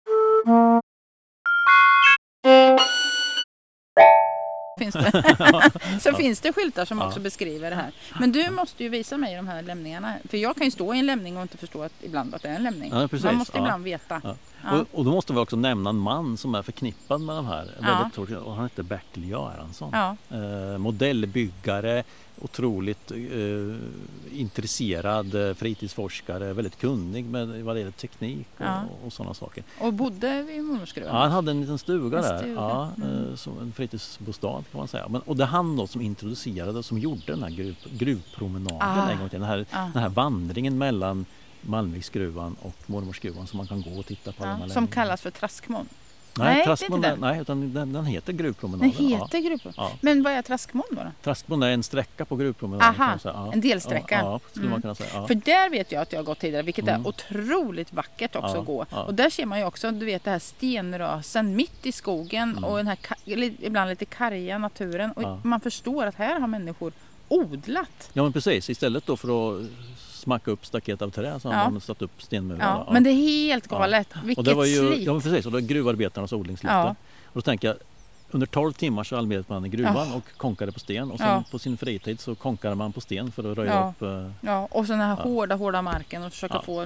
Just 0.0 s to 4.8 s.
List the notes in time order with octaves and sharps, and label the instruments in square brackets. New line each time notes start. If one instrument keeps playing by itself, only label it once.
[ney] A4
A#3
[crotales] F6
C#6 F#6 C7
G#6 C#7 E7 G7
[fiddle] C4
F#6
[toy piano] D5 E5 G5 A5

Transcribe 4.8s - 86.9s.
finns, det, så finns det skyltar som Ja. också beskriver det här. Men du måste ju visa mig de här lämningarna. För jag kan ju stå i en lämning och inte förstå att ibland att det är en lämning. Ja. Man måste Ja. ibland veta. Ja. Ja. Och, och då måste vi också nämna en man som är förknippad med de här. Ja. Väldigt och han heter Bertil Göransson. Ja. Eh, modellbyggare, otroligt eh, intresserad eh, fritidsforskare, väldigt kunnig med vad det gäller teknik och, Ja. och sådana saker. Och bodde vid Mormorsgruvan. Ja, han hade en liten stuga En där, stuga, Ja, mm. eh, som en fritidsbostad kan man säga. Men, och det han då som introducerade, som gjorde den här gruv, gruvpromenaden Ah. en gång till. Den här, Ja. den här vandringen mellan Malmviksgruvan och Mormorsgruvan som man kan gå och titta på. Ja, som kallas för Traskmån. Nej, Nej, Traskmån, det. nej utan den, den heter Gruvpromenaden. Den ja. heter Gruvmån. Ja. Men vad är Traskmån då? då? Traskmån är en sträcka på gruvpromenaden. Aha, man. Ja. en delsträcka. Ja, ja skulle man Mm. kunna säga. Ja. För där vet jag att jag har gått tidigare, vilket Mm. är otroligt vackert också Ja, att gå. ja. Och där ser man ju också, du vet det här stenrösen mitt i skogen Mm. och den här ibland lite karga naturen. Och Ja. man förstår att här har människor odlat. ja men precis, istället då för att smacka upp staket av trä har Ja. man satt upp stenmurar. Ja, då. Men det är helt galet. Vilket och det var ju, slit. Ja precis, och det var gruvarbetarnas odlingslifte. Ja. Och då tänker jag, under 12 timmar så arbetade man i gruvan Ja. och konkade på sten och sen Ja. på sin fritid så konkade man på sten för att röja Ja. upp eh, Ja, och så den här Ja. hårda, hårda marken och försöka Ja, få ja.